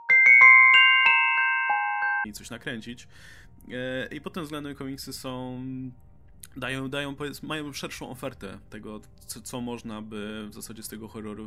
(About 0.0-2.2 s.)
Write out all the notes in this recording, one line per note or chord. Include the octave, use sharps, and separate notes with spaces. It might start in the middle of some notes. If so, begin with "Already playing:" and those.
Already playing: A#5
G6 C7
C#7
C6 C7
G6 F7
A#5 E7
G6
G#5
G6